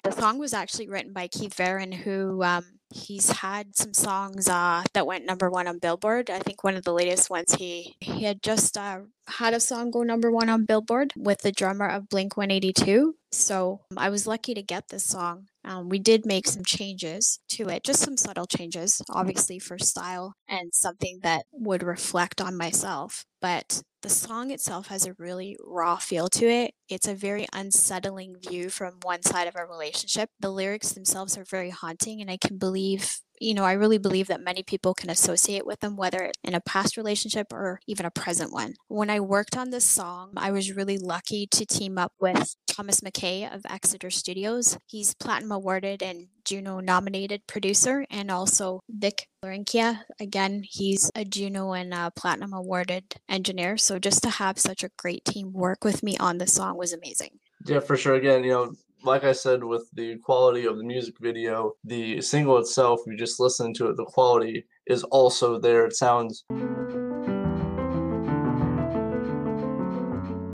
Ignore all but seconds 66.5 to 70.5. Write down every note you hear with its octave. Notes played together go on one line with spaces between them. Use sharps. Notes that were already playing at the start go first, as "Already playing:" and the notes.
Already playing: C3 A3
B3
B3
B3
D4
G3
E2
E2
C4
E3
A3
D3
B2
E2
E4
A3
B3
D3
A3
C4
F#3
B3
F#2
A3